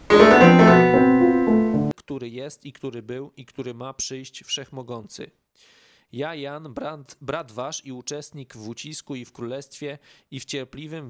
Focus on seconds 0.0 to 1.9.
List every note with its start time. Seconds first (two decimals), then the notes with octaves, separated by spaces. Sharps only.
0.10 G#3 D4
0.20 A3
0.30 B3
0.41 F3 C4
0.59 A3
0.67 B2 B3
0.94 C4
1.21 F4
1.47 A3
1.74 D3